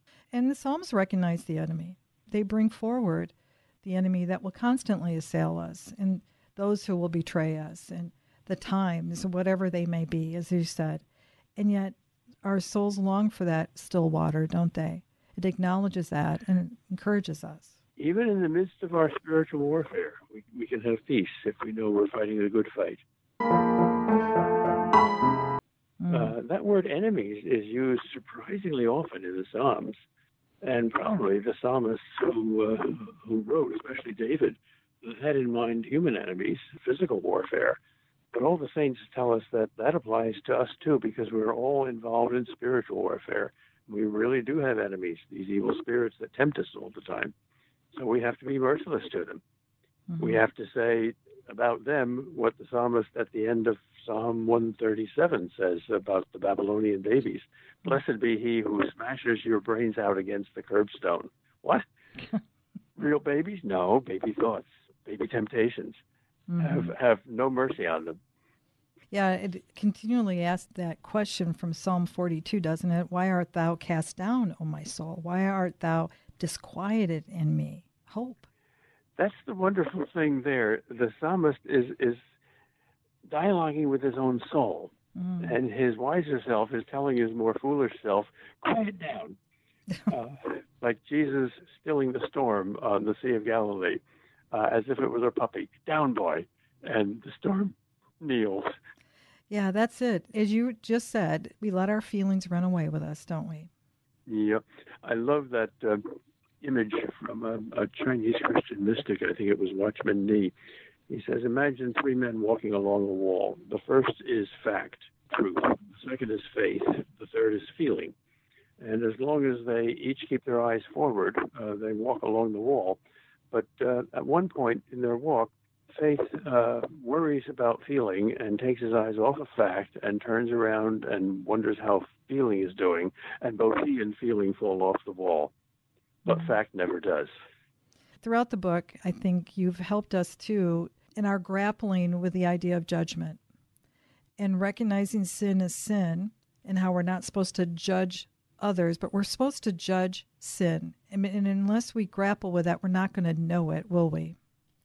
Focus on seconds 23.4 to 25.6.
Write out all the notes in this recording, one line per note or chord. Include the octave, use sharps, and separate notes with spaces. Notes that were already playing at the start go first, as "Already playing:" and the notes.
Already playing: G#3 A#3 B5
F3
F3
A3
F3
F3
G#3 B5
C3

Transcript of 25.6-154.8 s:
Mm. Uh, that word enemies is used surprisingly often in the Psalms, and probably the psalmists who uh, who wrote, especially David, had in mind human enemies, physical warfare. But all the saints tell us that that applies to us too, because we're all involved in spiritual warfare. We really do have enemies, these evil spirits that tempt us all the time. So we have to be merciless to them. Mm-hmm. We have to say about them what the psalmist at the end of Psalm 137 says about the Babylonian babies. Blessed be he who smashes your brains out against the curbstone. What? Real babies? No, baby thoughts, baby temptations. Mm-hmm. Have have no mercy on them. Yeah, it continually asks that question from Psalm 42, doesn't it? Why art thou cast down, O my soul? Why art thou disquieted in me? Hope. That's the wonderful thing there. The psalmist is is dialoguing with his own soul. Mm. And his wiser self is telling his more foolish self, quiet down. uh, like Jesus stilling the storm on the Sea of Galilee, uh, as if it was a puppy. Down, boy. And the storm kneels. Yeah, that's it. As you just said, we let our feelings run away with us, don't we? Yep. I love that uh, image from a, a Chinese Christian mystic. I think it was Watchman Nee he says, Imagine three men walking along a wall. The first is fact, truth. The second is faith. The third is feeling. And as long as they each keep their eyes forward, uh, they walk along the wall. But uh, at one point in their walk, faith uh, worries about feeling and takes his eyes off of fact and turns around and wonders how feeling is doing. And both he and feeling fall off the wall. But fact never does throughout the book, I think you've helped us too in our grappling with the idea of judgment and recognizing sin as sin and how we're not supposed to judge others, but we're supposed to judge sin. And, unless we grapple with that, we're not going to know it, will we?